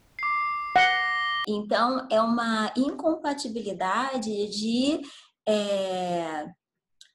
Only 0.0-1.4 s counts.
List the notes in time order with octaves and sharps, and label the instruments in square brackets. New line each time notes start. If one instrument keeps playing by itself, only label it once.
[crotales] D6 C7
[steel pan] F#5 [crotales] A#6 G7